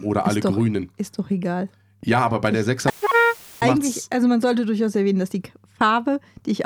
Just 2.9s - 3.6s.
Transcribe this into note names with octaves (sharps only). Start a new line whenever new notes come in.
G#4
C#6
A#4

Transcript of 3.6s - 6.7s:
Eigentlich, also man sollte durchaus erwähnen, dass die Farbe, die ich